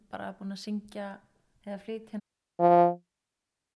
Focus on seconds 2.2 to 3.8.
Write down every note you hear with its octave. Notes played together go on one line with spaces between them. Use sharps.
F3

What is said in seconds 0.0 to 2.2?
bara búin að syngja eða flytja